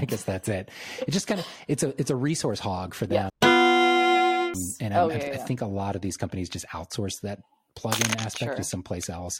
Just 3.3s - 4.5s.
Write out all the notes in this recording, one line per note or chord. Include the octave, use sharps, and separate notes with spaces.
B3 F4 F#5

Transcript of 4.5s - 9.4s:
Yes. and Oh, I, yeah, I think a lot of these companies just outsource that plugin aspect Sure. Mm-hmm. to someplace else